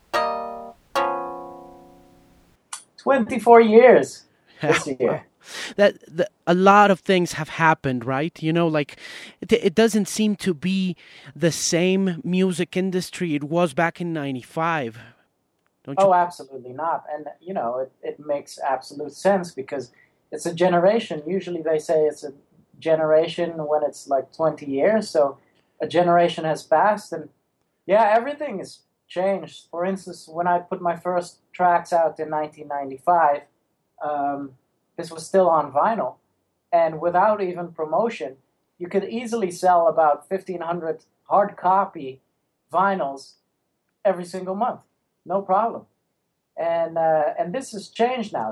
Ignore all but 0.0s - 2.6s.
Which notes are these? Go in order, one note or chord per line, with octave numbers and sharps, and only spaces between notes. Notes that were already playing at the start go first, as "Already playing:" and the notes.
G3 A#3 D#5
F3 B3 C#4